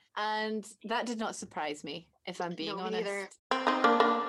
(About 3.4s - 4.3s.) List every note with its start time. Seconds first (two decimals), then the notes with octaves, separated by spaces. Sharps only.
3.51 C4
3.67 C4 D#4
3.84 A#3 D4
4.00 A#3 D4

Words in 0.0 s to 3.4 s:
And that did not surprise me, if I'm being No, honest. neither.